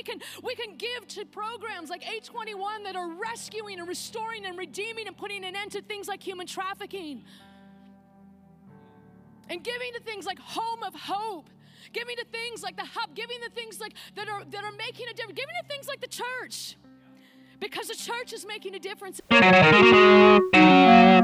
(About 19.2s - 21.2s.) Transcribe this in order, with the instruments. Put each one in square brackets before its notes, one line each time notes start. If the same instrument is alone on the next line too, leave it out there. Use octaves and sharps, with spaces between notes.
[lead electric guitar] A#3 [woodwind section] C#5
[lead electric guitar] F#3
[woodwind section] C#5
[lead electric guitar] F#3
[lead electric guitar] D#3 [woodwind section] A#4
[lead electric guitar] G#3
[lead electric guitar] A#3 [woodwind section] F#4
[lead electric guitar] G#3
[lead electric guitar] F#3 [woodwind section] D#4
[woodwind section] C#4
A#3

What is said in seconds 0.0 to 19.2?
can we can give to programs like A21 that are rescuing and restoring and redeeming and putting an end to things like human trafficking. And giving to things like Home of Hope me the things like the hub. Me the things like that are that are making a difference. Me the things like the church. Because the church is making a difference